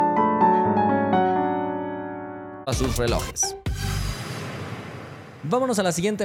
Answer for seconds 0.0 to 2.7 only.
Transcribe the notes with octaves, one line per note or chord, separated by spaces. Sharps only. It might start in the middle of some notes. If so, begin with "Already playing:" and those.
Already playing: F3 G#3 D4 A5
A3 B5
F#3 A5
G#2
G#5
C#4
F#3 F#5
D4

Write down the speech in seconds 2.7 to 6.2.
a sus relojes. Vámonos a la siguiente